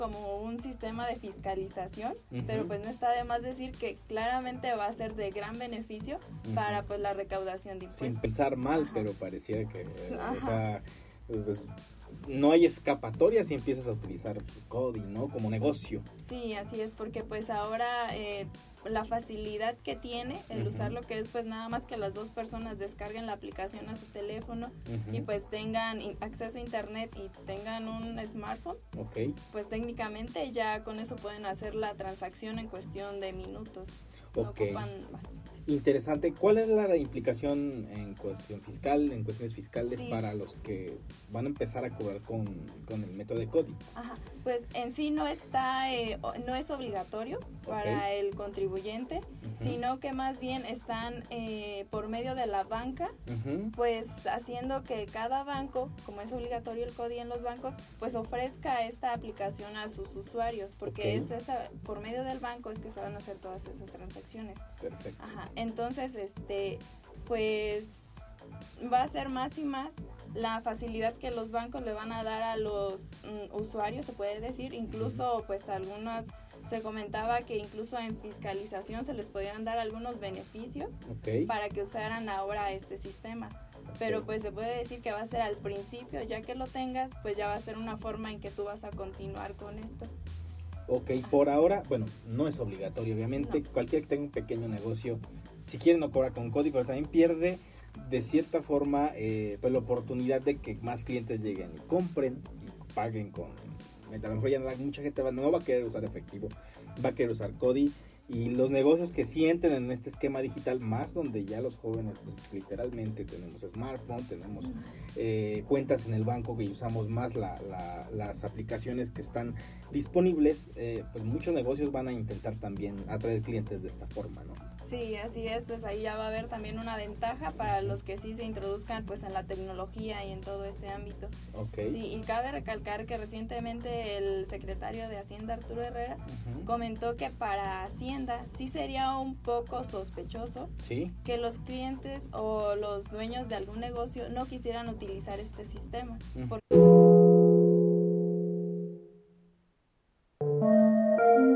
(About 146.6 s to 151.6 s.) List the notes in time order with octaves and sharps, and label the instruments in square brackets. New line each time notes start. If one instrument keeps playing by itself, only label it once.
[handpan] F3 F4 G#4 B4
[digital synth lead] D3
[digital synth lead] A3 [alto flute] D#5
[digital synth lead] A#4 [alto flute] F5
[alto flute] C4